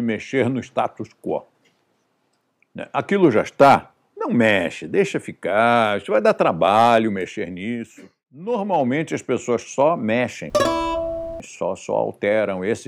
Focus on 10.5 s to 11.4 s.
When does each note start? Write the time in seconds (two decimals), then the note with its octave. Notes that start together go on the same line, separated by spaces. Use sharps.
10.55 D5
10.60 C#5
10.65 E4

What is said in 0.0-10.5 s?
mexer no status quo. Né? Aquilo já está, não mexe, deixa ficar, vai dar trabalho mexer nisso. Normalmente as pessoas só mexem,